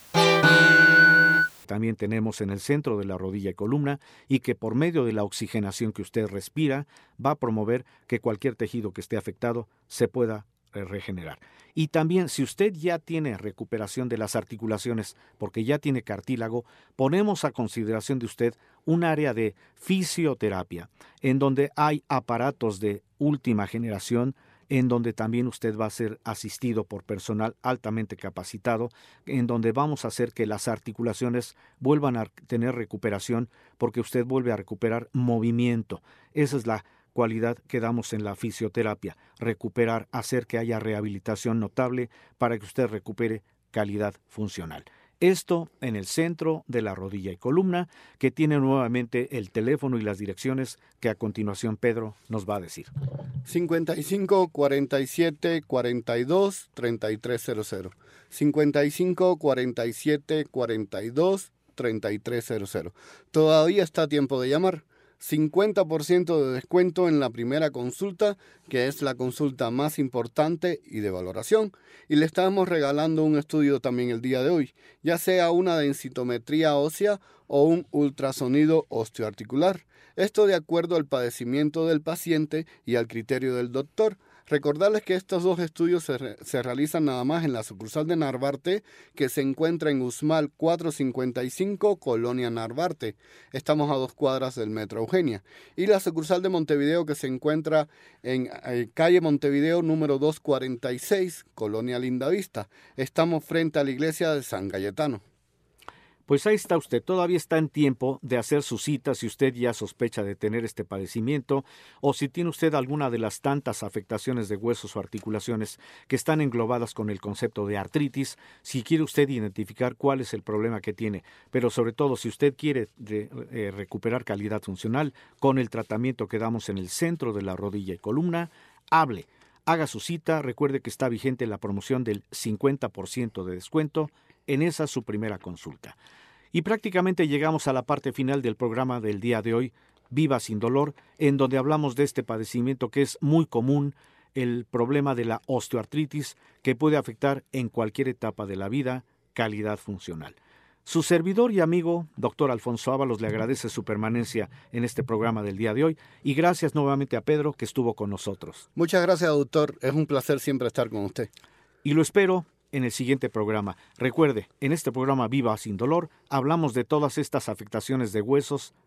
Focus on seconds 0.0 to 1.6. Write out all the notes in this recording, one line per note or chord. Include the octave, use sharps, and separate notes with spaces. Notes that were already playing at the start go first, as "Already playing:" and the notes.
E3 G4 D5
D#3 E3 D#4 F#6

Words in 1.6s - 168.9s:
también tenemos en el centro de la rodilla y columna, y que por medio de la oxigenación que usted respira va a promover que cualquier tejido que esté afectado se pueda eh, regenerar. Y también si usted ya tiene recuperación de las articulaciones porque ya tiene cartílago, ponemos a consideración de usted un área de fisioterapia en donde hay aparatos de última generación en donde también usted va a ser asistido por personal altamente capacitado, en donde vamos a hacer que las articulaciones vuelvan a tener recuperación porque usted vuelve a recuperar movimiento. Esa es la cualidad que damos en la fisioterapia, recuperar, hacer que haya rehabilitación notable para que usted recupere calidad funcional. Esto en el centro de la rodilla y columna, que tiene nuevamente el teléfono y las direcciones que a continuación Pedro nos va a decir. 55 47 42 3300. 55 47 42 3300. Todavía está tiempo de llamar. 50% de descuento en la primera consulta, que es la consulta más importante y de valoración. Y le estamos regalando un estudio también el día de hoy, ya sea una densitometría ósea o un ultrasonido osteoarticular. Esto de acuerdo al padecimiento del paciente y al criterio del doctor. Recordarles que estos dos estudios se, re- se realizan nada más en la sucursal de Narvarte, que se encuentra en Usmal 455, Colonia Narvarte. Estamos a dos cuadras del Metro Eugenia. Y la sucursal de Montevideo, que se encuentra en eh, calle Montevideo número 246, Colonia Lindavista. Estamos frente a la iglesia de San Cayetano. Pues ahí está usted, todavía está en tiempo de hacer su cita si usted ya sospecha de tener este padecimiento o si tiene usted alguna de las tantas afectaciones de huesos o articulaciones que están englobadas con el concepto de artritis, si quiere usted identificar cuál es el problema que tiene, pero sobre todo si usted quiere re- eh, recuperar calidad funcional con el tratamiento que damos en el centro de la rodilla y columna, hable. Haga su cita, recuerde que está vigente la promoción del 50% de descuento en esa su primera consulta. Y prácticamente llegamos a la parte final del programa del día de hoy, Viva sin dolor, en donde hablamos de este padecimiento que es muy común, el problema de la osteoartritis, que puede afectar en cualquier etapa de la vida calidad funcional. Su servidor y amigo, doctor Alfonso Ábalos, le agradece su permanencia en este programa del día de hoy y gracias nuevamente a Pedro que estuvo con nosotros. Muchas gracias, doctor. Es un placer siempre estar con usted. Y lo espero en el siguiente programa. Recuerde, en este programa Viva sin dolor hablamos de todas estas afectaciones de huesos